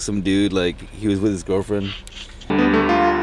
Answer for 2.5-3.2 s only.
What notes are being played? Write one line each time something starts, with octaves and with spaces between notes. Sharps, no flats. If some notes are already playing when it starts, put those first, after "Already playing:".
Already playing: D2 D3 G3
B3
A3
F4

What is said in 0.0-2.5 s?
some dude like he was with his girlfriend,